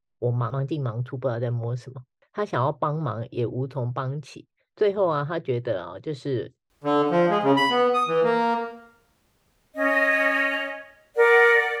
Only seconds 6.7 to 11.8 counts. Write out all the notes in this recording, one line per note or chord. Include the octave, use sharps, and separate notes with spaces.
D3
F3
G#3
C#3
B5
B3
D#6
E3
A#3
C#4 D#5
A#4 D5 F#5